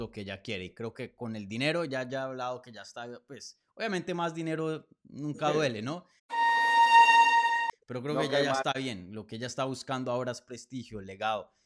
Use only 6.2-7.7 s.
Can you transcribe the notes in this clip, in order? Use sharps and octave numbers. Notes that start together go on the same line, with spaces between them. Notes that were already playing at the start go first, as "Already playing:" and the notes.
A#5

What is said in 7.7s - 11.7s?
Pero creo que ya, ya está bien. Lo que ella está buscando ahora es prestigio, legado.